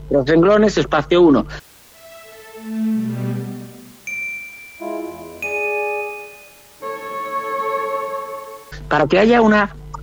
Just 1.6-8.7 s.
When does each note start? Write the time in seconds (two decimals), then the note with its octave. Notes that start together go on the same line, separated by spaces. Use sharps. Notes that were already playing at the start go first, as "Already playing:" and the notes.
1.88 E5
2.22 A4
2.55 A3
2.91 B2 G3
4.07 D7
4.80 G#3 E4 F4
5.05 E2
5.42 G#4 D5 D#7
6.82 A4 C#5